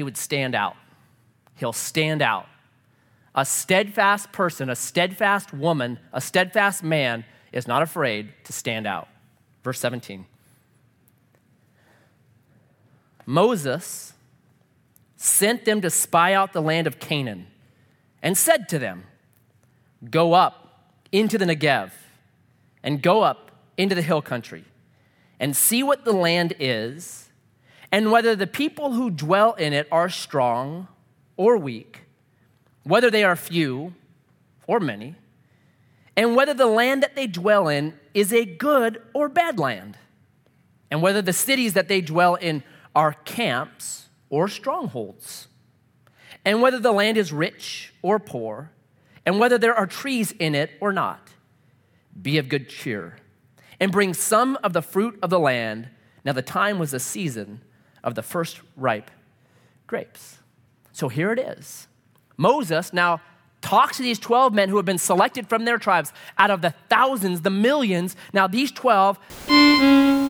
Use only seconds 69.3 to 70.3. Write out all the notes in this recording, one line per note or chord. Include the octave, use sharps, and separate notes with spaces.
D4 C6
C#4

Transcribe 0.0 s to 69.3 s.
would stand out. He'll stand out. A steadfast person, a steadfast woman, a steadfast man is not afraid to stand out. Verse 17. Moses sent them to spy out the land of Canaan and said to them, Go up into the Negev and go up into the hill country and see what the land is, and whether the people who dwell in it are strong or weak, whether they are few or many, and whether the land that they dwell in is a good or bad land, and whether the cities that they dwell in are camps or strongholds, and whether the land is rich or poor, and whether there are trees in it or not. Be of good cheer and bring some of the fruit of the land. Now, the time was the season of the first ripe grapes. So here it is. Moses now talks to these 12 men who have been selected from their tribes out of the thousands, the millions. Now, these 12,